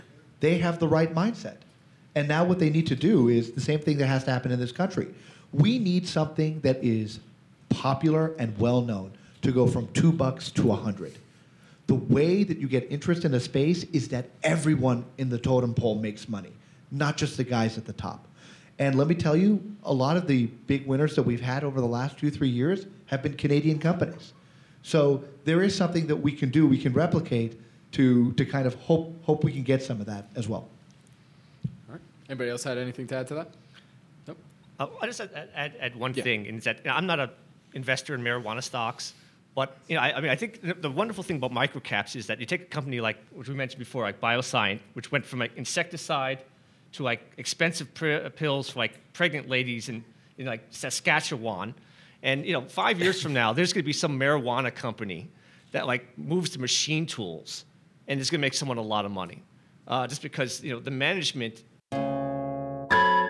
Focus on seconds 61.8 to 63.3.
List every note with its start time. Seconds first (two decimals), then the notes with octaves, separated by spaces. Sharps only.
61.92 D2 C#3
62.91 F#3 C4 A4 B5 G#6 A6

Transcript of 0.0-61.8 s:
They have the right mindset. And now what they need to do is the same thing that has to happen in this country. We need something that is popular and well known to go from two bucks to a hundred. the way that you get interest in a space is that everyone in the totem pole makes money, not just the guys at the top. And let me tell you, a lot of the big winners that we've had over the last two, three years have been Canadian companies. So there is something that we can do, we can replicate to, to kind of hope, hope we can get some of that as well. All right. Anybody else had anything to add to that? Nope. Uh, I just add, add, add one Yeah. thing, and it's that you know, I'm not an investor in marijuana stocks, but you know, I, I mean, I think the, the wonderful thing about microcaps is that you take a company like, which we mentioned before, like BioSyent, which went from like insecticide to like expensive pr- pills for like pregnant ladies in, in like Saskatchewan, and you know, five years from now, there's going to be some marijuana company that like moves to machine tools, and it's going to make someone a lot of money, uh, just because you know the management